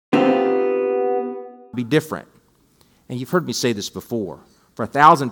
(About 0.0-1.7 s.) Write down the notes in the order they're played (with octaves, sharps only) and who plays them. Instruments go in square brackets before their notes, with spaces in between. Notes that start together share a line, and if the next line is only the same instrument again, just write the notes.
[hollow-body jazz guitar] B3 C4 D#4 F4 G4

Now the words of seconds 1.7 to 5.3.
be different. And you've heard me say this before. For a thousand